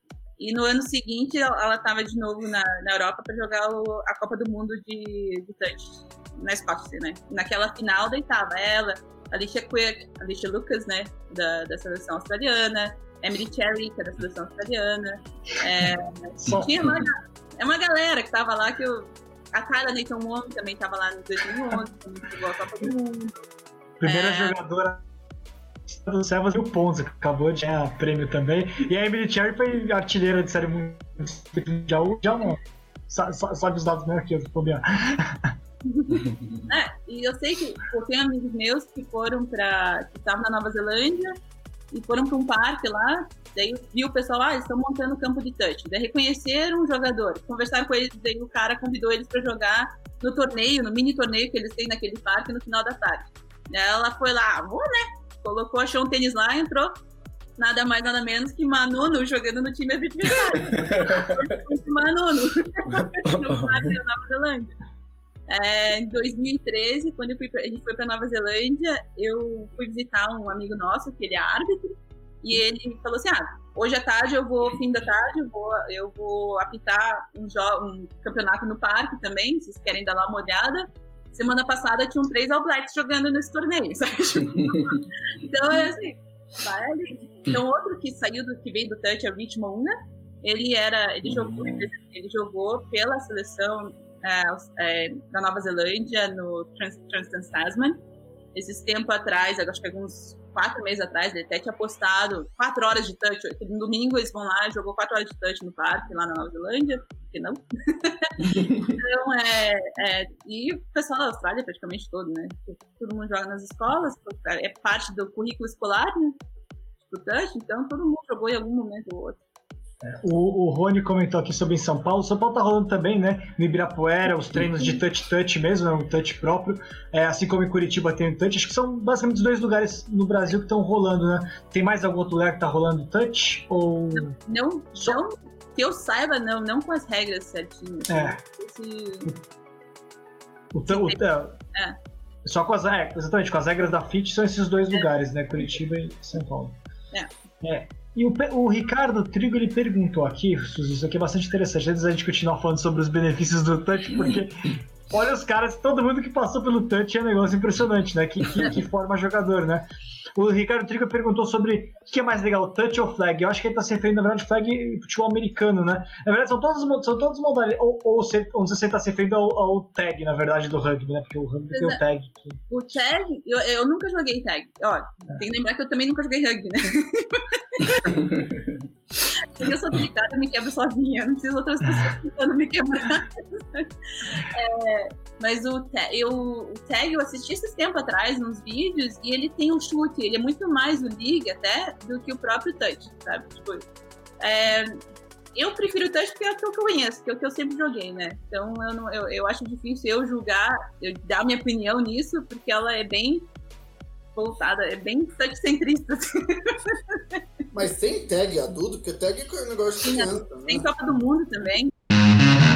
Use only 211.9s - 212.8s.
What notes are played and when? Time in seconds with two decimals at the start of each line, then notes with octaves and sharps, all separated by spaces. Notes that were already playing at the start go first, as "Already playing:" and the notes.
212.10 G#2
212.40 C#3
212.60 D#2